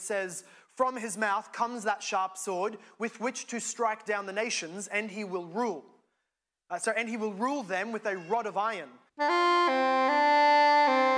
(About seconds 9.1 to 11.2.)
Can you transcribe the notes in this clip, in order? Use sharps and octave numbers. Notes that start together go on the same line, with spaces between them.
D4
F4
C4
D4
C4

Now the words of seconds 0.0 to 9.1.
says, from his mouth comes that sharp sword with which to strike down the nations, and he will rule. Uh, so, and he will rule them with a rod of iron.